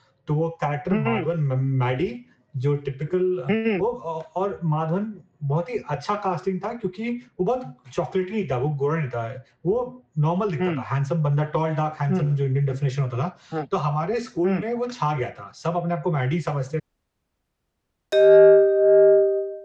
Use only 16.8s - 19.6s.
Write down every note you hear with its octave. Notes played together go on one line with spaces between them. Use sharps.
G4 D#5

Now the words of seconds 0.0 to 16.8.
तो वो कैरेक्टर। माधवन मैडी जो टिपिकल हम्म, वो और माधवन बहुत ही अच्छा कास्टिंग था क्योंकि वो बहुत चॉकलेटी था वो गोरा नहीं था। वो नॉर्मल दिखता हम्म। था हैंडसम बंदा टॉल डार्क हैंडसम जो इंडियन डेफिनेशन होता था। हम्म। तो हमारे स्कूल हम्म। में वो छा गया था। सब अपने आप को मैडी समझते